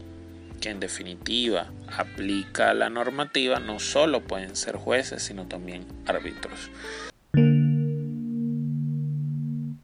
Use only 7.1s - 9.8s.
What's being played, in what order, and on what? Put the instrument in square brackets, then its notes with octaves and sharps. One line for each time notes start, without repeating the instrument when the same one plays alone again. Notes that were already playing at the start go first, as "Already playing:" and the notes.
[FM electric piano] D3 A#3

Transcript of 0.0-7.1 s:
que en definitiva aplica la normativa no solo pueden ser jueces, sino también árbitros.